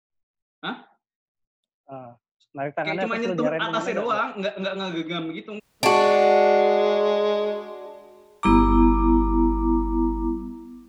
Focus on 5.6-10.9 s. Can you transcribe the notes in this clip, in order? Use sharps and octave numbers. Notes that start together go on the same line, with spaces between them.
G#3 D4 F#4
G1 G3 B3 E4 A#5 D6